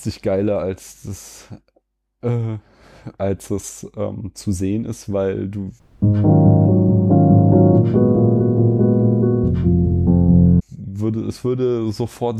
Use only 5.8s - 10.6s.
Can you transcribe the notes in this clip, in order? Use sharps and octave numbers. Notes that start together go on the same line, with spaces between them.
G#2
D#3 F#3 C#4 F4
G#2
D#3 F#3 C#4 F4
G#2
D#3 F#3 C#4 F4
G#2
D#3 F#3 C#4 F4
A#2
G#3 B3 F#4
A#2
G#3 B3 F#4
A#2
G#3 B3 F#4
A#2
G#3 B3 F#4
F1
F2 F3
F1
F2 F3
F1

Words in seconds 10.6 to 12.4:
würde, es würde sofort